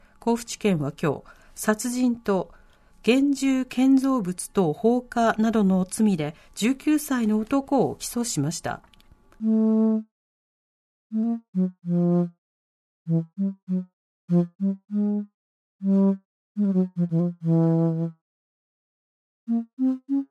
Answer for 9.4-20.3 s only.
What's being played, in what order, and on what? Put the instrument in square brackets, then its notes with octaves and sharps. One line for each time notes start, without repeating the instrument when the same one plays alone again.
[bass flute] A3
A3
A#3
F#3
F3
E3
G3
F#3
F3
G3
G#3
G3
G#3
G3
F#3
F3
E3
F3
E3
A#3
C4
C#4